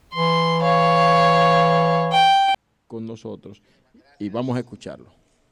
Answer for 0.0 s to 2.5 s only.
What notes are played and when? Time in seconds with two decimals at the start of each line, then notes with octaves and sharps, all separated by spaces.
0.14 E3 C6
0.63 C#5 F5
2.12 G5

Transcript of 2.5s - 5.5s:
con nosotros, y vamos a escucharlo.